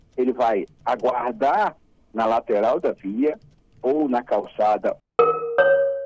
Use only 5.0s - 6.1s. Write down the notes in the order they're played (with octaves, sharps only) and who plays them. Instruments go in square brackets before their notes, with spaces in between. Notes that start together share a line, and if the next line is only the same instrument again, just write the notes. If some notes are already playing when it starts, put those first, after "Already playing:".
[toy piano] A#4
C#5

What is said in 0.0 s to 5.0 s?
ele vai aguardar na lateral da via, ou na calçada,